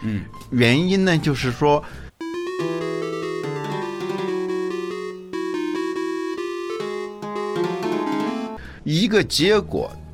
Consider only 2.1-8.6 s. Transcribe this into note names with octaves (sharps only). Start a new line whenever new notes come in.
E4
F4
F#4
E3 F4 G4
F#4 G#4
G4 A4
G4
F#4 G#4
D3 G#4
G4
G#3
G3 F#4
F4 G4
F#3
G3
F#3 G4
E4 F#4
E4 F#4
F4 G4
F#4 G#4
E4 F#4
D#4 F4
E4 F#4
E4 F#4
F4 G4
A4
G#3 F#4 G#4
G#3
F#4 G#4
F3
F#3 F4 G4
A3 D#4 F4
G#3
C#4 D#4
G#3
A3
A#3 C4